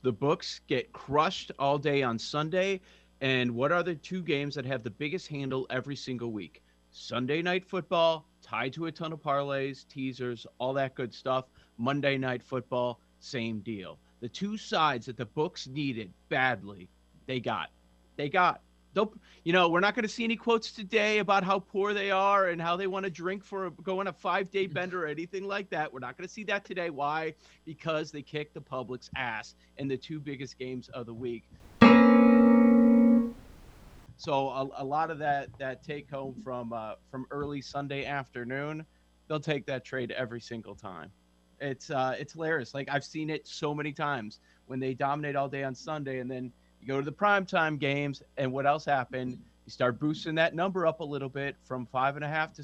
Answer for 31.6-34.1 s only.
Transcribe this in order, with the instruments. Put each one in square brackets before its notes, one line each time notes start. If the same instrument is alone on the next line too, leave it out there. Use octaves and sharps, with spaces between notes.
[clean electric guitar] A#3 C4 C#4 A#4 B4